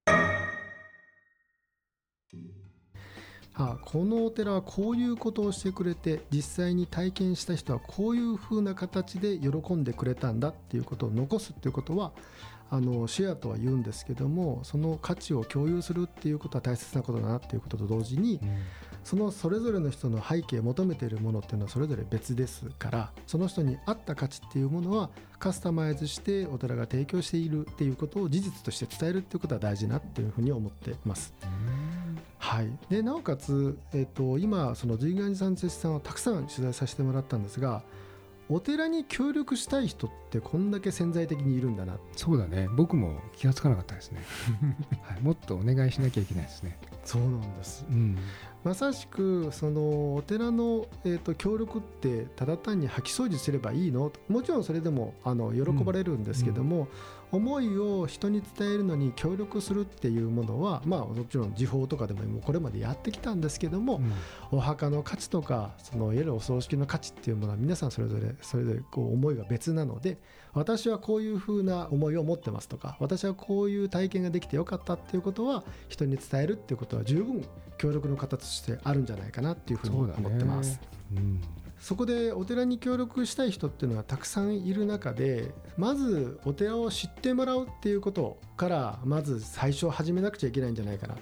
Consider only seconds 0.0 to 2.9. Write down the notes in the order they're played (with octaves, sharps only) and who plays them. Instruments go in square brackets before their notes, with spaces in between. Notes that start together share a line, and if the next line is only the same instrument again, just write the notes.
[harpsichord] D#5 C#6 D6 [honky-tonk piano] A#6